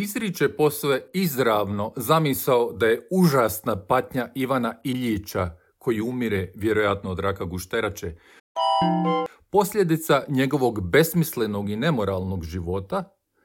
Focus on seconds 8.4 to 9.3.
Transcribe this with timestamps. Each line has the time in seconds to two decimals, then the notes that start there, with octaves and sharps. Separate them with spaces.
8.56 E5 G5 A#5 B5
8.82 F3 D#4
9.05 B4 C6